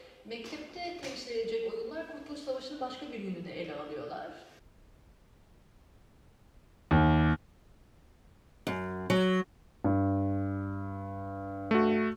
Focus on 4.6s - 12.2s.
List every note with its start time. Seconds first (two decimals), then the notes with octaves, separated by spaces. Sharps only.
6.91 D#2
8.67 F#2
9.10 F#3
9.84 G2
11.71 A3 F#4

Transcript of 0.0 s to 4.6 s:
Mektepte temsil edecek oyunlar Kurtuluş Savaşı'nın başka bir yönünü ele alıyorlar.